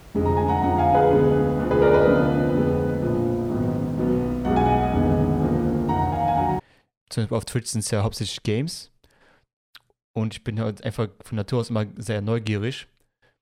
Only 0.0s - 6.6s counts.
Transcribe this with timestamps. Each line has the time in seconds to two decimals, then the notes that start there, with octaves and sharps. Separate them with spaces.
0.14 F1 F2 D3 G#3
0.26 A#5
0.37 G#5
0.48 F#5 A#5
0.62 F2 D3 F3 F#5 A#5
0.78 F5 G#5
0.95 G#4 B4
1.10 D2 D3 G#3 B3
1.59 D2 D3 F3
1.71 G#4 B4
1.82 A#4 D5
1.94 B4 D#5
2.07 F1 F2 D3 F3 B3
2.54 F2 D3 G#3 B3
3.02 A#1 A#2 F3
3.49 G#1 G#2 F#3 B3
3.97 B1 B2 F#3 B3
4.45 B1 B2 G#3 F#5
4.56 G#5
4.66 D#5 F#5
4.93 F1 D#2 D3 G#3 B3
5.40 D2 D3 F3 A#3
5.88 F1 D#2 D#3 F#5 A#5
6.12 F5 G#5
6.28 G#5
6.36 D3 F#3 F#5 A#5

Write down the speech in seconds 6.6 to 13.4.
Zum Beispiel auf Twitch sind es ja hauptsächlich Games. Und ich bin halt einfach von Natur aus immer sehr neugierig.